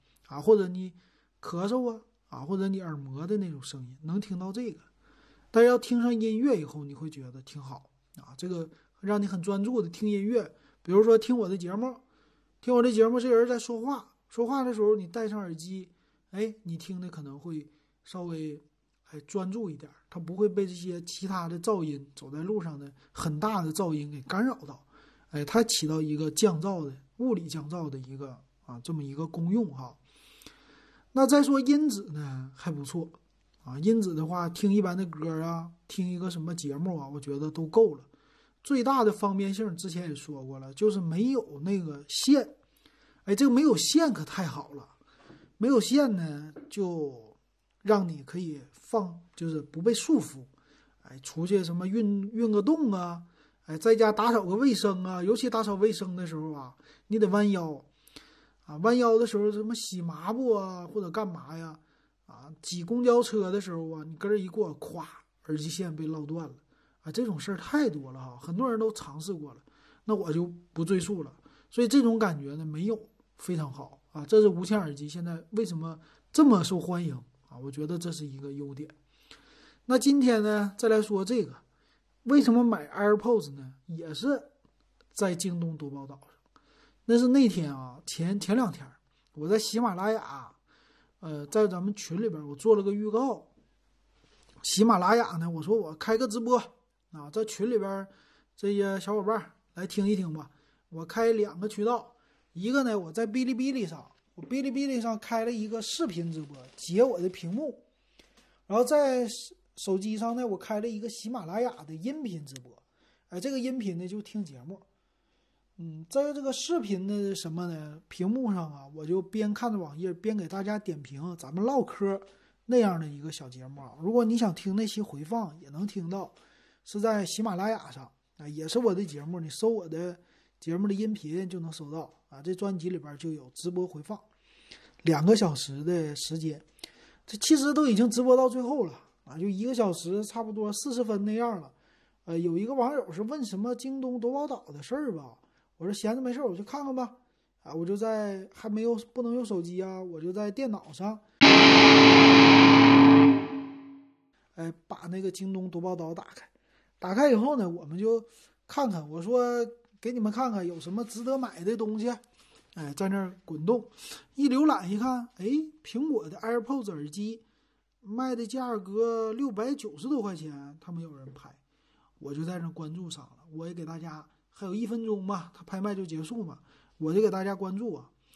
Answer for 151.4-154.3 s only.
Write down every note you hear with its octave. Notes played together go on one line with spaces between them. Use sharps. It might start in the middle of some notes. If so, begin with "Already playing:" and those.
C#4 D#4 F4 G4 A4